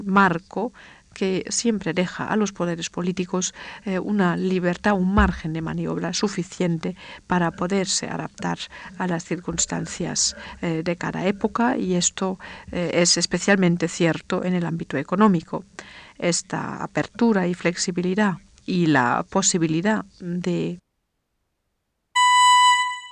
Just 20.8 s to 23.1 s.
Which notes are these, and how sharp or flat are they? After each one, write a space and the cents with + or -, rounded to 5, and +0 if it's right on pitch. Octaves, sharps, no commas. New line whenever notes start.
B5 +10